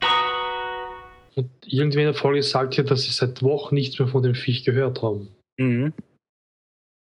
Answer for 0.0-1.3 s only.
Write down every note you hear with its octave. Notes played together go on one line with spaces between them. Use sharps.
F#4 B4 A#5 C#6 D#6